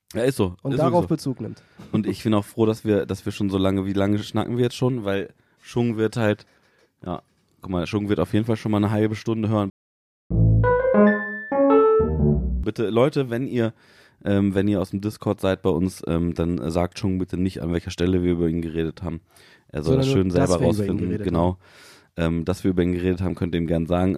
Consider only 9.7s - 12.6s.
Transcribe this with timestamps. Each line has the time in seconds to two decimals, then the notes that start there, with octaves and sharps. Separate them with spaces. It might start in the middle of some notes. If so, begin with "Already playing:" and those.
10.31 A1
10.64 B4
10.80 C5
10.94 G#3
11.07 A6
11.52 C#4
11.70 A4
12.00 D#2
12.19 D2
12.32 B1